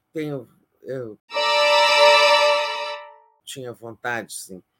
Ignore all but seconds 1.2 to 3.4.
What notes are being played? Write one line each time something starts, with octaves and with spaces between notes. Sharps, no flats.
A4 D5 A#5 B5 D6 E6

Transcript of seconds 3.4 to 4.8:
tinha vontade, sim,